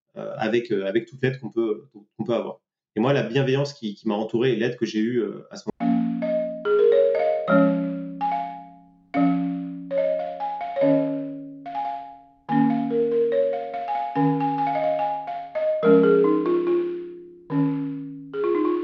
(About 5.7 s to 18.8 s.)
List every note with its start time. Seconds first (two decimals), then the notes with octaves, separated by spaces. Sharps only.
5.80 F3 A#3 C#4 F5
6.22 D#5
6.65 G#4
6.79 A#4
6.92 C#5
7.15 D#5
7.19 F5
7.48 F3 G#3 C#4 C#5
8.21 G#5
8.32 F5
9.14 F3 C#4 F5
9.91 C#5
9.98 D#5
10.19 F5
10.40 G#5
10.61 F5
10.76 C#5
10.81 D#3 C#4 D#5
11.66 F5
11.75 G#5
11.85 F5
12.49 D#3 A#3 C#4 G#5
12.70 F5
12.90 A#4
13.11 A#4
13.32 C#5
13.53 F5
13.74 F5
13.88 G#5
13.95 F5
14.15 D#3 C#4 G#5
14.41 G#5
14.58 G#5
14.67 F5
14.75 D#5
14.84 F5
14.99 G#5
15.27 F5
15.55 D#5
15.83 F3 G#3 C#4 A#4
16.03 G#4
16.24 D#4
16.46 F4
16.67 F4
17.50 D#3 C#4
18.34 G#4
18.44 F4
18.55 D#4
18.65 F4